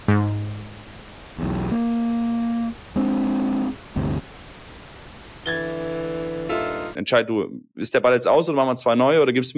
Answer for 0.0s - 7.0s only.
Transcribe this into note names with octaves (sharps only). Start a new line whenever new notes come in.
G#2
B1 E2
A#3
G#3 C4 D4
G1 D2 C3
D3 E3 G#6 A6 G7
G2 A#2 D#4 F4 A4 E5